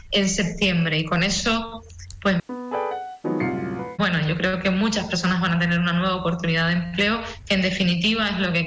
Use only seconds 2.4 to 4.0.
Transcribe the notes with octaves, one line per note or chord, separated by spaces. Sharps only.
B3
G#4 A4 B4 D5 G5
F#5
D#3 F3 F#3 G#3 B3 D#4
D1 C2 F#2 F4 C7 C#7
B4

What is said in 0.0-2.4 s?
en septiembre. Y con eso, pues